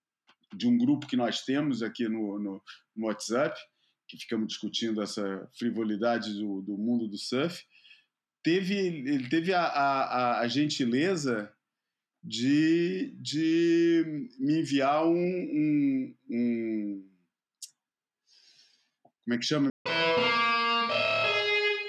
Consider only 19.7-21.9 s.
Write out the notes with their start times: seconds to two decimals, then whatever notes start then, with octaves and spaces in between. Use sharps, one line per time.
19.86 B4 E5
20.17 A#3
20.90 D#5 E5
21.24 G#4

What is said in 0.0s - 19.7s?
de um grupo que nós temos aqui no, no, no WhatsApp, que ficamos discutindo essa frivolidade do, do mundo do surf, teve, ele teve a, a, a gentileza de, de me enviar um, um, um, como é que chama?